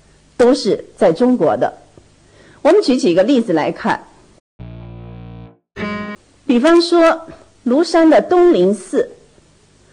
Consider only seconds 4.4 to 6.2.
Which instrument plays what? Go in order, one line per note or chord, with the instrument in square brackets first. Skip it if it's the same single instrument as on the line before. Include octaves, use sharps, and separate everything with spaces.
[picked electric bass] A#1
[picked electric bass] A#1 G2 F#3 [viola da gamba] G#3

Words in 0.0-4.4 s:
都是在中国的。我们举几个例子来看。